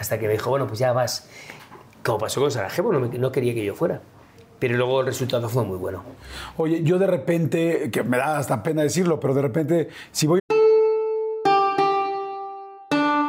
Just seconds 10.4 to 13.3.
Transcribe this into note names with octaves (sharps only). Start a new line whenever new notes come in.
A4
G4
G4
D4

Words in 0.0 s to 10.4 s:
Hasta que me dijo, bueno, pues ya vas. Como pasó con Sarajevo, no, me- no quería que yo fuera. Pero luego el resultado fue muy bueno. Oye, yo de repente, que me da hasta pena decirlo, pero de repente, si voy